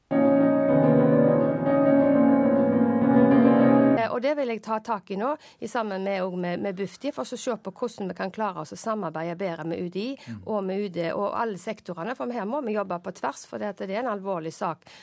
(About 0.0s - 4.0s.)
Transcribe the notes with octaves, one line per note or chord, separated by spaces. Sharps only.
A#2 F3 C#4 D#4
C#4 D#4
C3 D#3 B3 C#4
A#3 C4
B3 C#4
C4 D4
A#2 F3 C#4 D#4
C#4 D#4
C#4 D#4
A#2 F3 C#4 D#4
C4 D4
A#3 C4
A#3 C4
A2 F3 B3 C#4
A#3 C4
C3 E3 B3 C#4
A#3
B3
A#3 C4
C4 D4
C3 E3 C#4 D#4